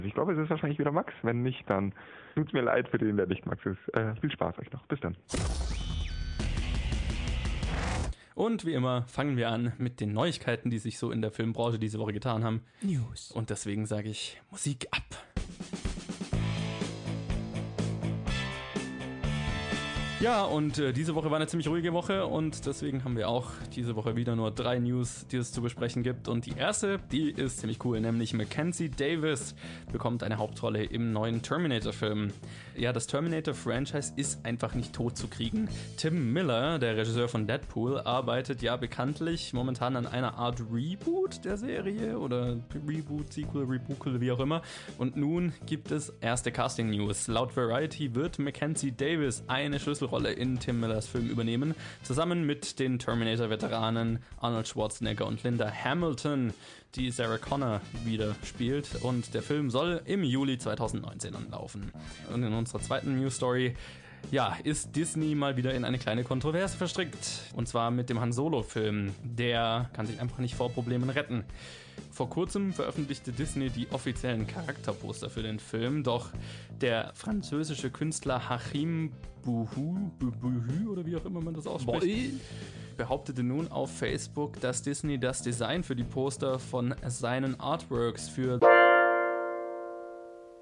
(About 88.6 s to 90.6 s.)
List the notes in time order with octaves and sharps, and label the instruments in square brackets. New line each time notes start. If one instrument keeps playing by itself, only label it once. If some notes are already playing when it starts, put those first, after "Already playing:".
[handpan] F4 A#4 C5 D5 F5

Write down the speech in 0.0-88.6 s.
Ich glaube, es ist wahrscheinlich wieder Max. Wenn nicht, dann tut's mir leid für den, der nicht Max ist. Äh, viel Spaß euch noch. Bis dann. Und wie immer fangen wir an mit den Neuigkeiten, die sich so in der Filmbranche diese Woche getan haben. News. Und deswegen sage ich Musik ab. Ja, und äh, diese Woche war eine ziemlich ruhige Woche und deswegen haben wir auch diese Woche wieder nur drei News, die es zu besprechen gibt. Und die erste, die ist ziemlich cool, nämlich Mackenzie Davis bekommt eine Hauptrolle im neuen Terminator-Film. Ja, das Terminator-Franchise ist einfach nicht tot zu kriegen. Tim Miller, der Regisseur von Deadpool, arbeitet ja bekanntlich momentan an einer Art Reboot der Serie oder Reboot, Sequel, Rebookel, wie auch immer. Und nun gibt es erste Casting-News. Laut Variety wird Mackenzie Davis eine Schlüssel Schlüsselrolle in Tim Millers Film übernehmen, zusammen mit den Terminator-Veteranen Arnold Schwarzenegger und Linda Hamilton, die Sarah Connor wieder spielt. Und der Film soll im Juli 2019 anlaufen. Und in unserer zweiten News Story ja, ist Disney mal wieder in eine kleine Kontroverse verstrickt. Und zwar mit dem Han Solo-Film. Der kann sich einfach nicht vor Problemen retten. Vor kurzem veröffentlichte Disney die offiziellen Charakterposter für den Film, doch der französische Künstler Hachim Bouhou, Bouhou oder wie auch immer man das ausspricht, Boy. behauptete nun auf Facebook, dass Disney das Design für die Poster von seinen Artworks für